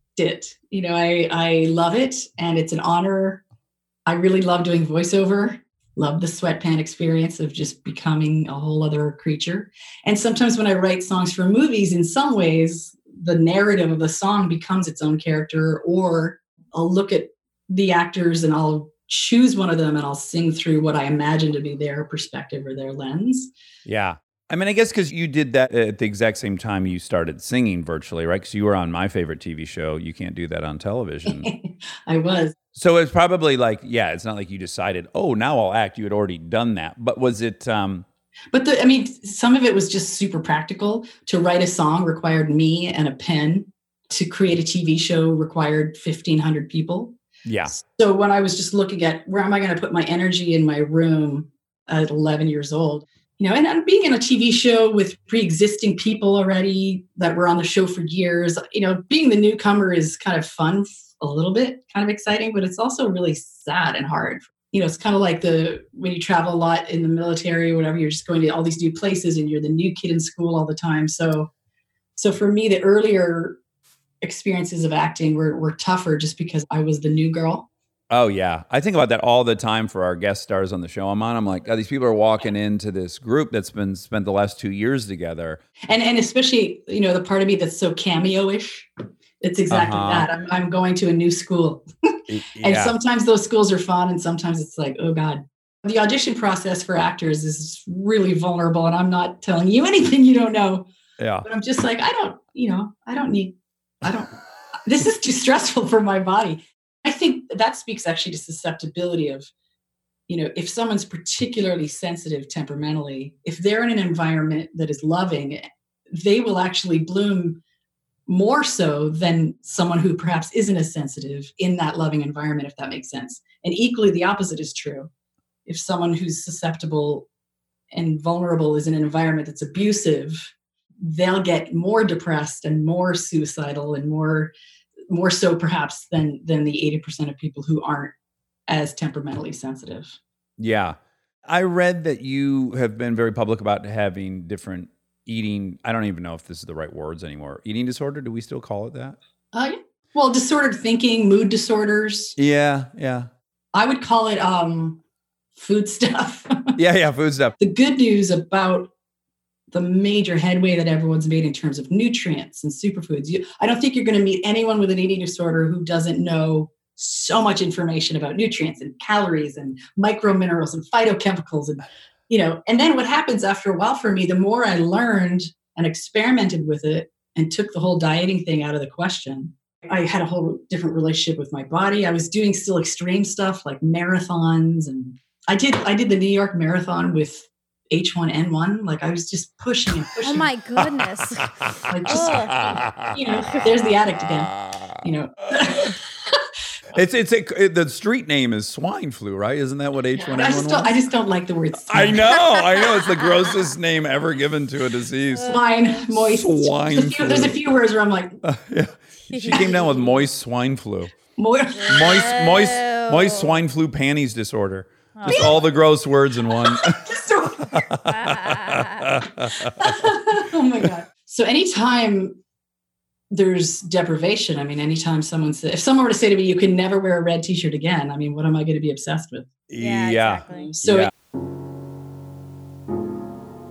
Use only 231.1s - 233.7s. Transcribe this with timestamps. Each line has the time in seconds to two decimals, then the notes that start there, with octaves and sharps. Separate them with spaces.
231.34 F#1 F#2 F3
232.88 B1 A#2 F3 G#3 D#4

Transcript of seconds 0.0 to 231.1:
it. You know, I I love it and it's an honor. I really love doing voiceover. Love the sweatpant experience of just becoming a whole other creature. And sometimes when I write songs for movies, in some ways, the narrative of the song becomes its own character, or I'll look at the actors and I'll choose one of them and I'll sing through what I imagine to be their perspective or their lens. Yeah. I mean, I guess because you did that at the exact same time you started singing virtually, right? Because you were on my favorite TV show. You can't do that on television. I was. So it's probably like, yeah, it's not like you decided, oh, now I'll act. You had already done that. But was it, um, But the, I mean, some of it was just super practical. To write a song required me and a pen. To create a TV show required 1,500 people. yeah. So when I was just looking at where am I going to put my energy in my room at 11 years old, you know, and, and being in a TV show with pre-existing people already that were on the show for years, you know, being the newcomer is kind of fun, a little bit kind of exciting, but it's also really sad and hard. You know, it's kind of like the when you travel a lot in the military or whatever, you're just going to all these new places and you're the new kid in school all the time. So, so for me, the earlier experiences of acting were, were tougher just because I was the new girl. Oh yeah, I think about that all the time for our guest stars on the show I'm on. I'm like, oh, these people are walking into this group that's been spent the last two years together. and and especially you know the part of me that's so cameo-ish it's exactly Uh-huh. that I'm, I'm going to a new school and yeah. sometimes those schools are fun and sometimes it's like oh god the audition process for actors is really vulnerable and i'm not telling you anything you don't know yeah. but i'm just like i don't you know i don't need i don't this is too stressful for my body i think that speaks actually to susceptibility of you know if someone's particularly sensitive temperamentally if they're in an environment that is loving they will actually bloom more so than someone who perhaps isn't as sensitive in that loving environment if that makes sense and equally the opposite is true if someone who's susceptible and vulnerable is in an environment that's abusive they'll get more depressed and more suicidal and more more so perhaps than than the 80% of people who aren't as temperamentally sensitive. Yeah. I read that you have been very public about having different eating. I don't even know if this is the right words anymore. Eating disorder. Do we still call it that? Uh, yeah. Well, disordered thinking, mood disorders. Yeah. Yeah. I would call it um, food stuff. Yeah. Yeah. Food stuff. the good news about the major headway that everyone's made in terms of nutrients and superfoods. You, I don't think you're going to meet anyone with an eating disorder who doesn't know so much information about nutrients and calories and microminerals and phytochemicals and you know and then what happens after a while for me the more i learned and experimented with it and took the whole dieting thing out of the question i had a whole different relationship with my body. I was doing still extreme stuff like marathons and i did i did the new york marathon with h1n1 like i was just pushing and pushing. Oh my goodness. like just you know there's the addict again you know It's it's a, it, the street name is swine flu, right? Isn't that what H one I N just one don't I just don't like the word Swine. I know, I know. It's the grossest name ever given to a disease. swine moist Swine there's a, few, there's a few words where i'm like yeah. She came down with moist swine flu, more moist moist moist swine flu panties disorder. Just all the gross words in one. So- oh my god. So anytime there's deprivation, I mean, anytime someone says, if someone were to say to me, "You can never wear a red T-shirt again," I mean, what am I going to be obsessed with? Yeah, yeah. exactly. So Yeah.